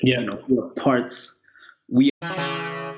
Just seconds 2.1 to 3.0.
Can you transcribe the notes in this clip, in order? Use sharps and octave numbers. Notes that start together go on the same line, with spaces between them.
E3
F#3
C#3 E3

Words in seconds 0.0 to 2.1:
yeah. you know we are parts we